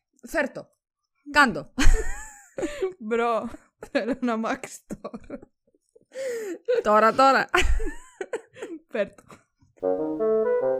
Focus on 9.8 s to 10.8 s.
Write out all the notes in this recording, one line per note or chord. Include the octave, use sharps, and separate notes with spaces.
F#2
D#3
A3
B4
C3